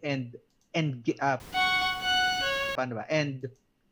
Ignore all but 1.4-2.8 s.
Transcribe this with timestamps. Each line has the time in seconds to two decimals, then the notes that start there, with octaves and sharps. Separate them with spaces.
1.54 F#5 C#6
2.02 F#5 F#6
2.43 C#5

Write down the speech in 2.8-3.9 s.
paano ba? and